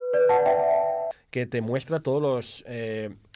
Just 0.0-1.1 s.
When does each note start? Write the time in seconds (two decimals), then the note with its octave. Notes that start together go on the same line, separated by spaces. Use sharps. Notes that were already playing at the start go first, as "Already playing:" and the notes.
Already playing: B4
0.13 B4 D5
0.29 F#5 A5
0.46 E5 G5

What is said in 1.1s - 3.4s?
que te muestra todos los. eh,